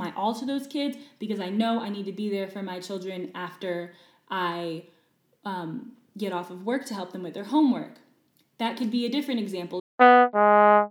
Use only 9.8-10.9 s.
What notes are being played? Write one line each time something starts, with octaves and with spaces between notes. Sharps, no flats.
B3
G#3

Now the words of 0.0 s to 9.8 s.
my all to those kids because I know I need to be there for my children after I um, get off of work to help them with their homework. That could be a different example.